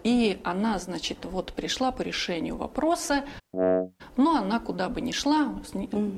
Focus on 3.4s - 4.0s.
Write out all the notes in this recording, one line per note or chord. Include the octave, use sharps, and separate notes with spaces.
F#2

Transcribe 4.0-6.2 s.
но она куда бы ни шла, mm-hmm.